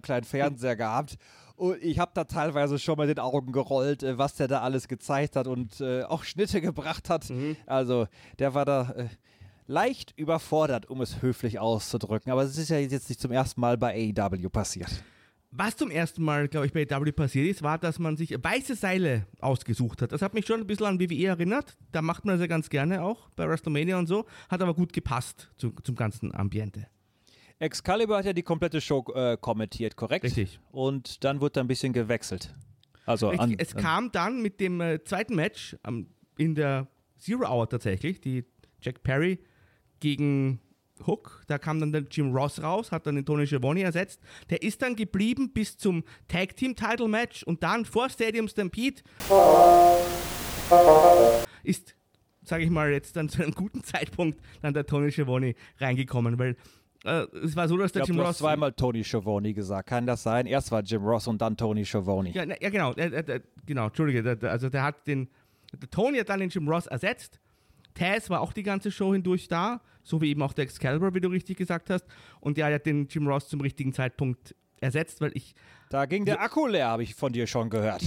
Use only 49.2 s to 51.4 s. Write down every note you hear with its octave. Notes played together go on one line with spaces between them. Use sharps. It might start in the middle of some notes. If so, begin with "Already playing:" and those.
G3
F3
D#3
F3
F3
D#3
F3
A#2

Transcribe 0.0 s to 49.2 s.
kleinen Fernseher gehabt. Und ich habe da teilweise schon mal den Augen gerollt, äh, was der da alles gezeigt hat und äh, auch Schnitte gebracht hat. Mhm. Also der war da äh, leicht überfordert, um es höflich auszudrücken. Aber es ist ja jetzt nicht zum ersten Mal bei AEW passiert. Was zum ersten Mal, glaube ich, bei W passiert ist, war, dass man sich weiße Seile ausgesucht hat. Das hat mich schon ein bisschen an WWE erinnert. Da macht man das ja ganz gerne auch bei WrestleMania und so. Hat aber gut gepasst zu, zum ganzen Ambiente. Excalibur hat ja die komplette Show äh, kommentiert, korrekt? Richtig. Und dann wurde da ein bisschen gewechselt. Also an, es kam dann mit dem äh, zweiten Match ähm, in der Zero Hour tatsächlich, die Jack Perry gegen Hook. Da kam dann der Jim Ross raus, hat dann den Tony Schiavone ersetzt. Der ist dann geblieben bis zum Tag Team Title Match und dann vor Stadium Stampede